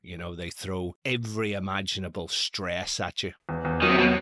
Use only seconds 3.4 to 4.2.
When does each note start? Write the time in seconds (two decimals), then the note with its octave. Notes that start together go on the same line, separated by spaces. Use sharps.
3.49 E2
3.65 E2
3.82 D#3 F#3
3.90 C3
3.98 B2 F#3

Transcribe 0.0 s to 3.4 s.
You know, they throw every imaginable stress at you.